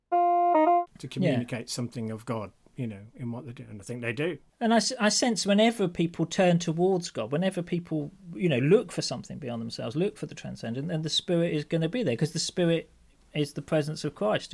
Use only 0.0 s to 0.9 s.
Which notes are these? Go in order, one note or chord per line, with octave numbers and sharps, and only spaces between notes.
F4
D#4
F4